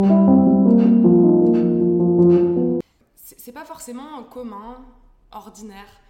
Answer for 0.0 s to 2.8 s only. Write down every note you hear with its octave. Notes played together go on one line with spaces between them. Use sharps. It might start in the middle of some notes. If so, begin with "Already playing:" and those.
Already playing: G3
E4
C4
G3
A#3
A#3
F3
D#4
A#3
F3
F3
F3
F3
F3
B3